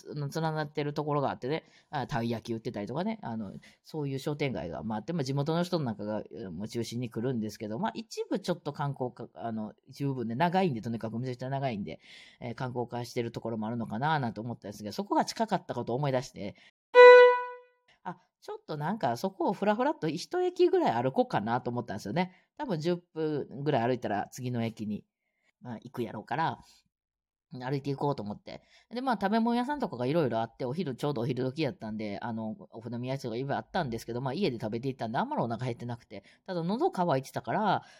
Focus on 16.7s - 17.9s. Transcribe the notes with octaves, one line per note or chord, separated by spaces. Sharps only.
B4